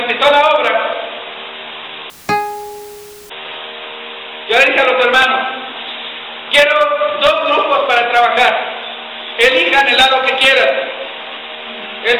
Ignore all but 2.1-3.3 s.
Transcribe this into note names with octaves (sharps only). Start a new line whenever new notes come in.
G#4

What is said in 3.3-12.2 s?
yo le dije a los hermanos, quiero dos grupos para trabajar, elijan el lado que quieran. El